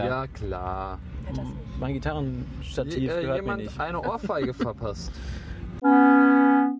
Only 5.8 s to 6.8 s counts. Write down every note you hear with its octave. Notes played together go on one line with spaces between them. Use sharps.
B3 C#4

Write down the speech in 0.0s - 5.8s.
Ja, klar. Ja. Mein Gitarrenstativ äh, gehört jemand mir nicht. eine Ohrfeige verpasst.